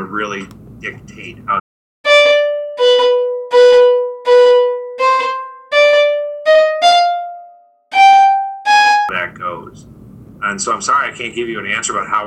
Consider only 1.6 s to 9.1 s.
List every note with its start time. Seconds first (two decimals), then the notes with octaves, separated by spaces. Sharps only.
2.06 D5
2.79 B4
3.53 B4
4.26 B4
4.99 C5
5.73 D5
6.46 D#5
6.82 F5
7.93 G5
8.67 G#5